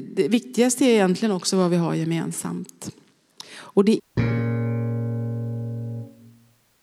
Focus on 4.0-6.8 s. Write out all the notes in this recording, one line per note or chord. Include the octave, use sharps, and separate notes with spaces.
A#2 C#3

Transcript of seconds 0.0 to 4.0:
det viktigaste är egentligen också vad vi har gemensamt. Och det är